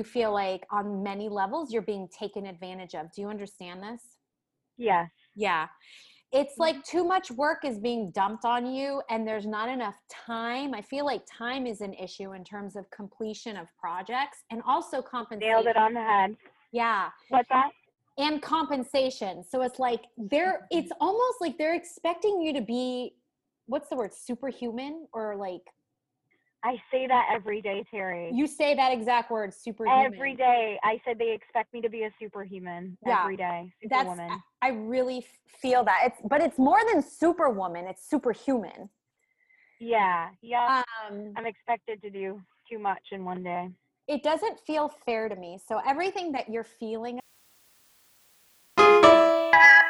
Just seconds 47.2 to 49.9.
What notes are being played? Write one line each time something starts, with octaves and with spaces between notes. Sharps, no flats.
F4 G#4
E4 D5
G#5 B5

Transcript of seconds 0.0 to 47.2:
feel like on many levels you're being taken advantage of. Do you understand this? Yes. Yeah. It's like too much work is being dumped on you, and there's not enough time. I feel like time is an issue in terms of completion of projects and also compensation. Nailed it on the head. Yeah What's that? And compensation. So it's like they're it's almost like they're expecting you to be what's the word superhuman or like I say that every day, Terrie. you say that exact word superhuman. Every day, I said they expect me to be a superhuman. Yeah. Every day, That's superwoman. I really feel that. It's but it's more than superwoman, it's superhuman. yeah, yeah. Um I'm expected to do too much in one day. It doesn't feel fair to me. So everything that you're feeling